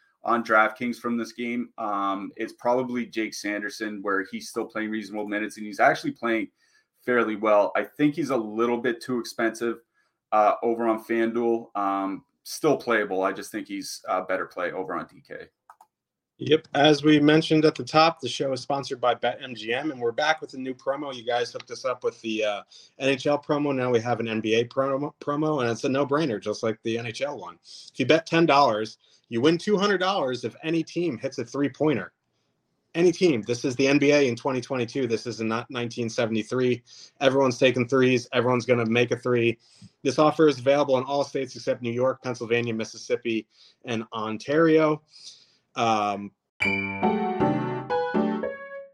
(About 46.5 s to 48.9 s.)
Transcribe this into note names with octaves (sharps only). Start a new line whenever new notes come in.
G2 C#7 D7 F#7
F#3 G#3 A3 G4 A4 F#5
C3 D#3 F#3 A3 D4 G4
B4 G#5
F#3 A3 D4 G4
C#5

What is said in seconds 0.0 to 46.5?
on DraftKings from this game, um, it's probably Jake Sanderson, where he's still playing reasonable minutes and he's actually playing fairly well. I think he's a little bit too expensive uh, over on FanDuel. Um, still playable. I just think he's a better play over on DK. Yep. As we mentioned at the top, the show is sponsored by BetMGM, and we're back with a new promo. You guys hooked us up with the uh, NHL promo. Now we have an NBA promo, promo, and it's a no brainer, just like the NHL one. If you bet $10, you win $200 if any team hits a three pointer. Any team. This is the NBA in 2022. This is not 1973. Everyone's taking threes. Everyone's going to make a three. This offer is available in all states except New York, Pennsylvania, Mississippi, and Ontario. Um,